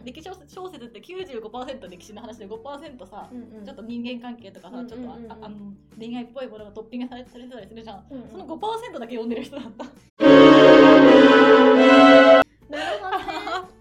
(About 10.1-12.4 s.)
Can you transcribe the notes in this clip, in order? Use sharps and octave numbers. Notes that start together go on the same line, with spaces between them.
D3 C#4 D#4 F#4 C5 C#5
C4 C#4 A4 B4
C#4 C5 E5 F#5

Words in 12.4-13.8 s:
なるほどね。